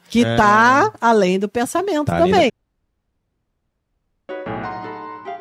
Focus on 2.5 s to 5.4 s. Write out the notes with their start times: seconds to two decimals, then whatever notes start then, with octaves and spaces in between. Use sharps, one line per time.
4.29 D#4 F#4 B4 C#5
4.46 B1 A2 F4 G#4 G5
4.63 D#5 F#5 A#5 C6
4.82 D#4 A4 B5
5.25 G4 G#4 F5